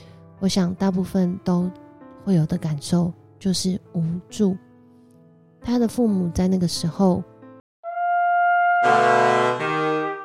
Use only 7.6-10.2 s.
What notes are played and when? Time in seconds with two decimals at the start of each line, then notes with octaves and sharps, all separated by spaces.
7.85 F5
8.84 B2 D3 A3
9.59 D#3 G4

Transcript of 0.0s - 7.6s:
我想，大部分都会有的感受就是无助。他的父母在那个时候，